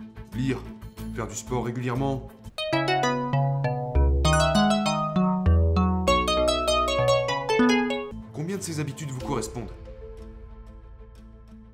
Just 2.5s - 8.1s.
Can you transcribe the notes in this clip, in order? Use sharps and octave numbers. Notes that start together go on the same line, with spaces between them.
D#5
C#3 E4 E5
F#4 F#5
B3 B4 B5
C#3
B2
C#2
D#3 D#5 D#6
F#6
E5 E6
G#3 F#5 F#6
E5 E6
D#3 D#5 D#6
F#3
E2
F#3
B1 C#5 C#6
D#5 D#6
B1
E5 E6
B1 D#5 D#6
C#5 C#6
B2
C#5 C#6
C#3 B4 B5
A4 A5
B3
G#4 G#5
C#5